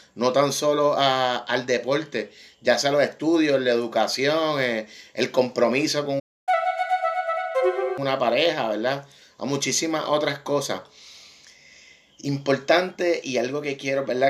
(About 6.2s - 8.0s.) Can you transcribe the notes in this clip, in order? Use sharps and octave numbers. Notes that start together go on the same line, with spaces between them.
F#5
E5
F#5
F#5
F#5
E5
F#5
E5
F#5
C5
F#4
G4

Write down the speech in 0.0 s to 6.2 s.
no tan solo al deporte, ya sea los estudios, la educación, eh, el compromiso con